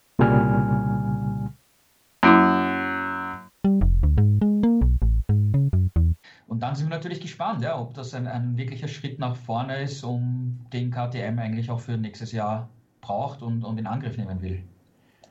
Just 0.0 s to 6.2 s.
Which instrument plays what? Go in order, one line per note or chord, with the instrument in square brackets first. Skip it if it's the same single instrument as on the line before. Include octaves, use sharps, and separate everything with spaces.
[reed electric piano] C2 A#2 C#3 G3 G#5 F6
[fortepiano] F#2 [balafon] A#3 E4 C6
[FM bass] G3
F1
D2
G#2
G#3
A#3
B1
A1
G#2
C#3
F#2
E2